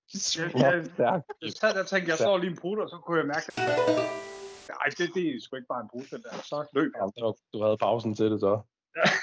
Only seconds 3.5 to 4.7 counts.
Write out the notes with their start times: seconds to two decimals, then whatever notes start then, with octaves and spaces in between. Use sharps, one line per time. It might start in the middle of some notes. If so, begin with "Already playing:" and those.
3.57 F#4
3.67 D4
3.77 B4
3.87 D#4
3.97 G4